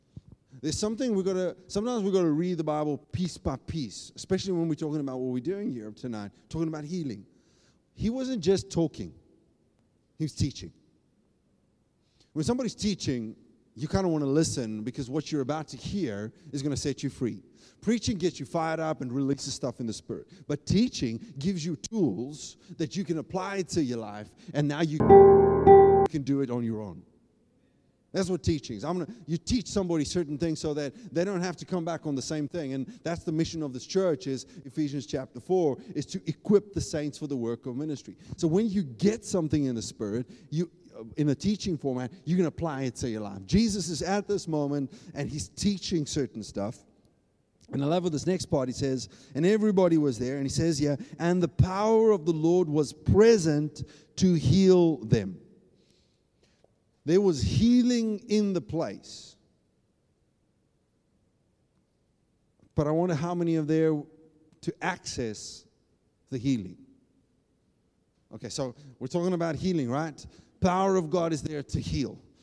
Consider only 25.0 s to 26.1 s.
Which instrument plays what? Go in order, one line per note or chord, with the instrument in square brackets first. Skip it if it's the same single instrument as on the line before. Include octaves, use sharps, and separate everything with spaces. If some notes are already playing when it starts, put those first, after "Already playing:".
Already playing: [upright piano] E1 D2
[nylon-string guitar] G4
G4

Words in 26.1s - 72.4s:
can do it on your own. That's what teaching is. I'm gonna, you teach somebody certain things so that they don't have to come back on the same thing. And that's the mission of this church is Ephesians chapter 4, is to equip the saints for the work of ministry. So when you get something in the spirit, you uh, in a teaching format, you can apply it to your life. Jesus is at this moment and he's teaching certain stuff. And I love what this next part he says, and everybody was there, and he says, Yeah, and the power of the Lord was present to heal them. There was healing in the place. But I wonder how many of there to access the healing. Okay, so we're talking about healing, right? power of God is there to heal.